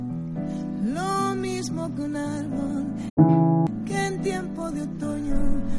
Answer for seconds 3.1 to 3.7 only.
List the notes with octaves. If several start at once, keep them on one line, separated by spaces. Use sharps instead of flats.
C#3 E3